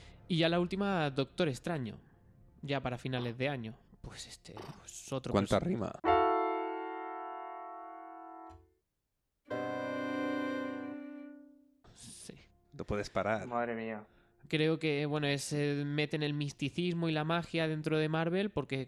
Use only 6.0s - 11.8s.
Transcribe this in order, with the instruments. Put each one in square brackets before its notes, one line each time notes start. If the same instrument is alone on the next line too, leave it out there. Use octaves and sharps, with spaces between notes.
[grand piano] E4 F#4 A4 F5
[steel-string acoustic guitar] G2 B2 B3 [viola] C4 D4 [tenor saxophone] C5